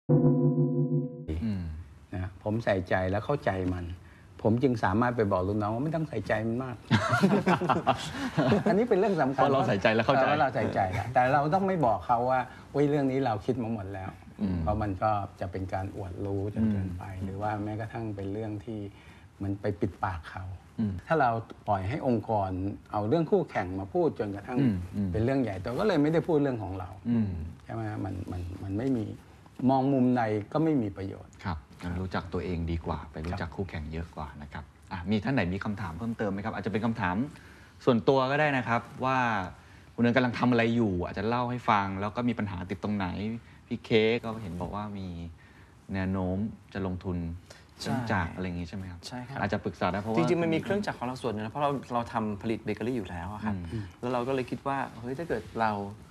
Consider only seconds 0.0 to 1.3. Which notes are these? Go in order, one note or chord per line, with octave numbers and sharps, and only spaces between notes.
D3 D#3 B3 C4 F4 B4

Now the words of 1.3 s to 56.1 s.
อืมนะผมใส่ใจแล้วเข้าใจมันผมจึงสามารถไปบอกลูกน้องว่าไม่ต้องใส่ใจมันมากอันนี้เป็นเรื่องสำคัญเพราะเราใส่ใจและเข้าใจออเราใส่ใจแล้วแต่เราต้องไม่บอกเขาว่าเว้ยเรื่องนี้เราคิดมาหมดแล้วเพราะมันก็จะเป็นการอวดรู้จนเกินไป หรือว่าแม้กระทั่งเป็นเรื่องที่มันไปปิดปากเขาถ้าเราปล่อยให้องค์กรเอาเรื่องคู่แข่งมาพูดจนกระทั่งอืมอืม เป็นเรื่องใหญ่โตัวก็เลยไม่ได้พูดเรื่องของเรา อืมใช่ไหมฮะมันมันมันไม่มีมองมุมในก็ไม่มีประโยชน์ ครับงั้นรู้จักตัวเองดีกว่า ไปรู้จักคู่แข่งเยอะกว่านะครับอะมีท่านไหนมีคำถามเพิ่มเติมไหมครับ อาจจะเป็นคำถามส่วนตัวก็ได้นะครับ ว่าคุณเอิญกำลังทำอะไรอยู่ อาจจะเล่าให้ฟัง แล้วก็มีปัญหาติดตรงไหนพี่เค้กก็เห็นบอกว่ามีแนวโน้มจะลงทุนใช่เครื่องจักรอะไรอย่างงี้ใช่ไหมครับใช่ครับอาจจะปรึกษาได้เพราะว่าจริงๆมันมีเครื่องจักรของเราส่วนหนึงนะเพราะเราเราทำผลิตเบเกอรี่อยู่แล้วอะครับอืมแล้วเราก็เลยคิดว่าเฮ้ยถ้าเกิดเรา